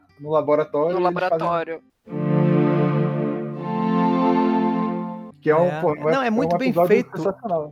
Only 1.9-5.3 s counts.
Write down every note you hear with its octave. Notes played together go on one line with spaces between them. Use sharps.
D3 F3 A3
F3 A3 C4 F4 A4